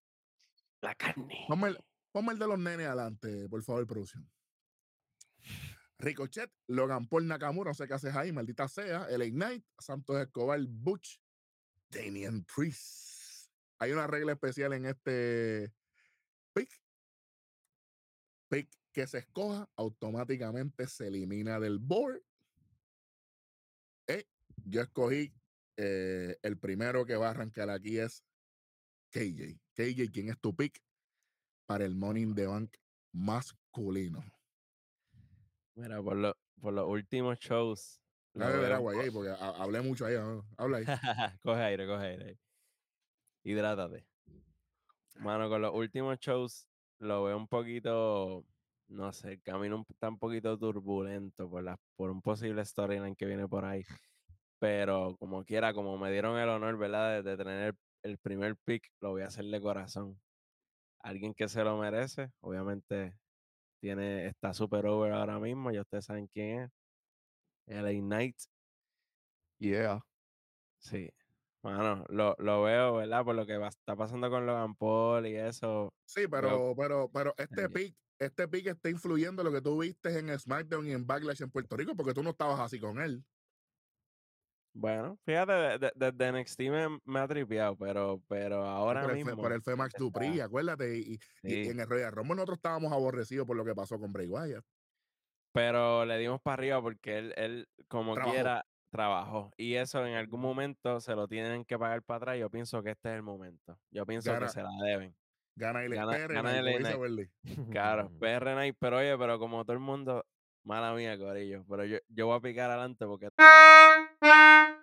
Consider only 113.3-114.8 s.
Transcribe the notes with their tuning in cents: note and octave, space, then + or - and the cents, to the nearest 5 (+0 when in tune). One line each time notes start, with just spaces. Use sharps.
D#4 +20
D#4 -25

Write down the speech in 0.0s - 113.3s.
La carne. Ponme el, de los nenes adelante, por favor, producción. Ricochet, Logan Paul Nakamura, no sé qué haces ahí, maldita sea. El Ignite, Santos Escobar, Butch, Damian Priest. Hay una regla especial en este pick. Pick que se escoja, automáticamente se elimina del board. Eh, yo escogí eh, el primero que va a arrancar aquí es KJ. KJ, ¿quién es tu pick para el Money in the Bank masculino? Mira, por, lo- por los últimos shows. Voy a beber agua ahí, porque hablé mucho ahí. ah, Habla ahí. coge aire, coge aire. Hidrátate. Mano, con los últimos shows lo veo un poquito. no sé, el camino un- está un poquito turbulento por, la, por un posible storyline que viene por ahí. Pero como quiera, como me dieron el honor, ¿verdad? De, de tener el, el primer pick, lo voy a hacer de corazón. Alguien que se lo merece, obviamente tiene, está super over ahora mismo, ya ustedes saben quién es. LA Knight, Yeah. sí. Bueno, lo, lo veo, ¿verdad? Por lo que va- está pasando con Logan Paul y eso. Sí, pero, pero, pero este pick, este pick está influyendo en lo que tú viste en SmackDown y en Backlash en Puerto Rico, porque tú no estabas así con él. Bueno, fíjate, de- de- desde NXT me, me ha tripeado, pero, pero ahora por, mismo. por él fue Max está- Dupri, acuérdate. Y, y- en el Royal Rumble nosotros estábamos aborrecidos por lo que pasó con Bray Wyatt. Pero le dimos para arriba porque él, él como Trabajó. quiera, trabajó. Y eso en algún momento se lo tienen que pagar para atrás. Yo pienso que este es el momento. Yo pienso Gana- que se la deben. Gana el Gana- PR, gana el. Claro, PR Night, pero oye, pero como todo el mundo, mala mía, Corillo. Pero yo, yo voy a picar adelante porque